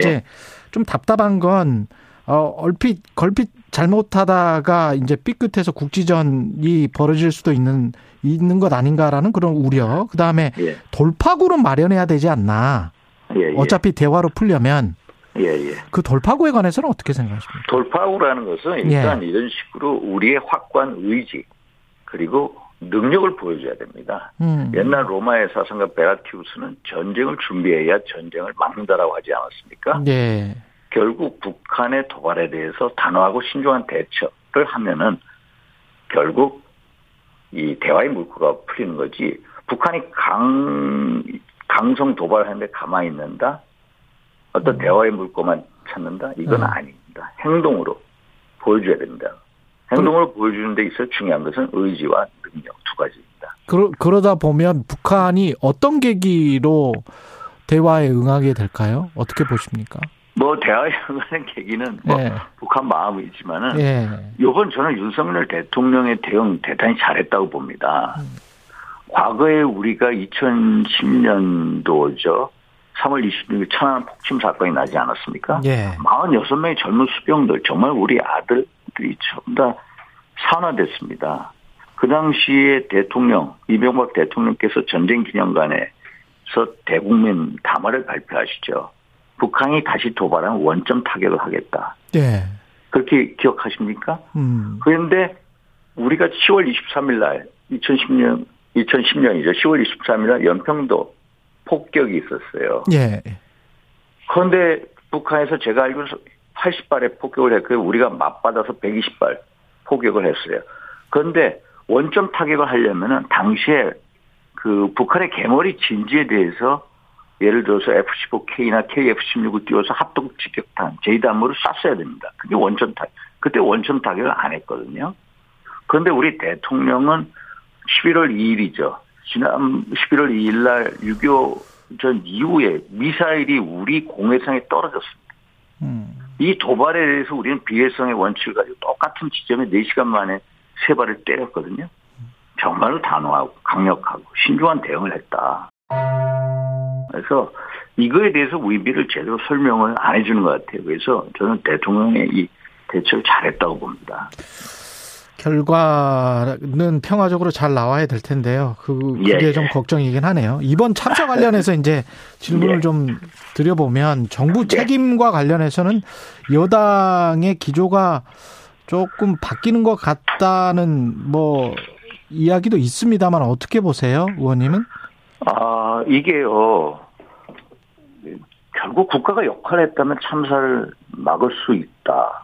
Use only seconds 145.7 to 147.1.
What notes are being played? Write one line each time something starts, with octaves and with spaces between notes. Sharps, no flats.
C3 E5 A#5